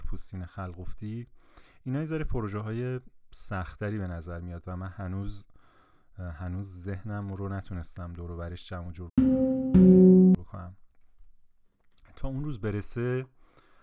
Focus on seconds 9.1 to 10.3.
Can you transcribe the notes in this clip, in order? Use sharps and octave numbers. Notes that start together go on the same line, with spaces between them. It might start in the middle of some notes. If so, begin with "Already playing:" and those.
C4
F#3